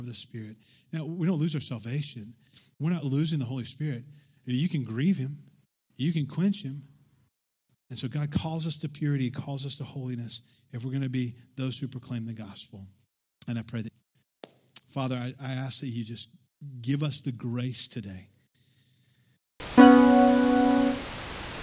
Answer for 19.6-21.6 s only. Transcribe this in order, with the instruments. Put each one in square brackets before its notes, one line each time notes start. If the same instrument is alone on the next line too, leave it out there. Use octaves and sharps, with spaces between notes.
[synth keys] B3 C#4 F#5